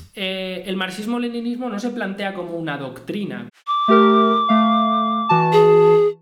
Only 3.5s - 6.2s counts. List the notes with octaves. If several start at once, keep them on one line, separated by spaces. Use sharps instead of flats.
D6
A3 G4 A#4
A3 F5
E3 F#4 A5
G#4